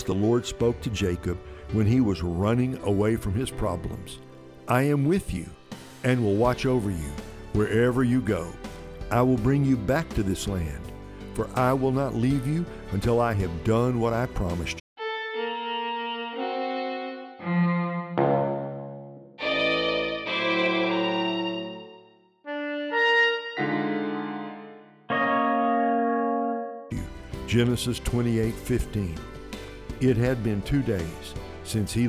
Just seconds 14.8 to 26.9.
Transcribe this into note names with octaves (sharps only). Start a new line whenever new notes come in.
A4
A#3
C4 F#4
F3
C#2
A1 D5 D#5
A2 F#3 E4 C5 D6
A#5
D4
A#4 A#5
D3 G#3 D#4 F4 F#5 B6
A#3 C#4 C#5 D#5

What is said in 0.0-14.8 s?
the Lord spoke to Jacob when he was running away from his problems. I am with you and will watch over you wherever you go. I will bring you back to this land, for I will not leave you until I have done what I promised